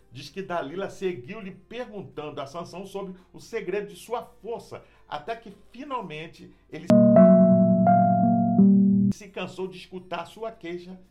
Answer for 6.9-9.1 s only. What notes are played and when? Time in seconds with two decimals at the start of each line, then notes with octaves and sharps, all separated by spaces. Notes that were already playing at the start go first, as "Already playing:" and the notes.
Already playing: C2 B2 G3 A#3 D#5
7.16 F#3 E5
7.51 A#2
7.87 A#2 F5
8.23 A#3
8.58 G3
8.93 A#2